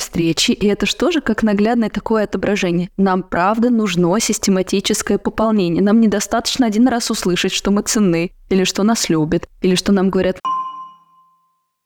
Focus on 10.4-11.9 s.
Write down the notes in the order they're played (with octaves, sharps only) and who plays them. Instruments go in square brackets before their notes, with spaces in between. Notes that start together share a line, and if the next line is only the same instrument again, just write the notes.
[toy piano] C6